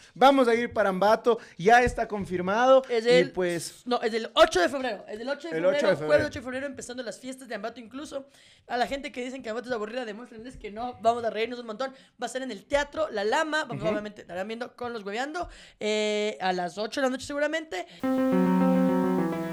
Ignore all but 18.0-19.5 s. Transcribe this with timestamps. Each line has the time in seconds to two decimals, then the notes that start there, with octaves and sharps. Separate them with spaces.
18.03 C4
18.18 C4
18.32 F#3
18.46 F#3
18.61 C4
18.75 C4
18.89 F#3
19.04 F#3
19.18 E3
19.32 E4